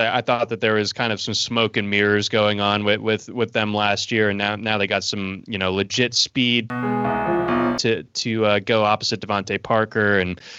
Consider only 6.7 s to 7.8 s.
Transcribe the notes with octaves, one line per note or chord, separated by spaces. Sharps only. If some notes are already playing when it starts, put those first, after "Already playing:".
Already playing: B2
G#3
C2
F3
B1